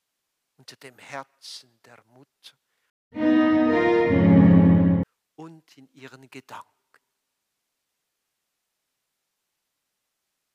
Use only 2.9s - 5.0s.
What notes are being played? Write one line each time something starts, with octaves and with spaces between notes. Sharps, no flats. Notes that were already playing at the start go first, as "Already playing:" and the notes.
B3 D#4
F4 A#4
F2 G#2 C3 C#4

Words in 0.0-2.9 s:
Unter dem Herzen der Mutter